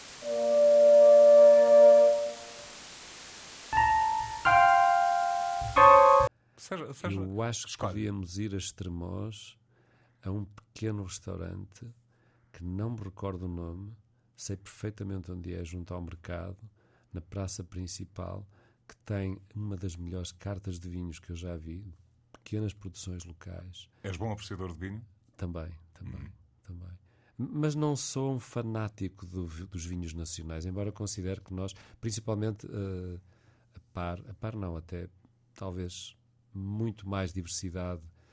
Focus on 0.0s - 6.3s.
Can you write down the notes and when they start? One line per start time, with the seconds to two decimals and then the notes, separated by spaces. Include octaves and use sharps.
0.24 A#3 D5
3.73 A5 A#5
4.45 F5 G5 C6 F6
5.76 C5 C#5 A5 C6 C#6 D#6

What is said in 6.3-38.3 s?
Seja, seja, Eu acho que escolhe. devíamos ir a Estremoz a um pequeno restaurante que não me recordo o nome, sei perfeitamente onde é, junto ao mercado, na praça principal, que tem uma das melhores cartas de vinhos que eu já vi, pequenas produções locais. És bom apreciador de vinho? Também, também, hum. também. Mas não sou um fanático do, dos vinhos nacionais, embora considere que nós, principalmente uh, a par, a par não, até talvez muito mais diversidade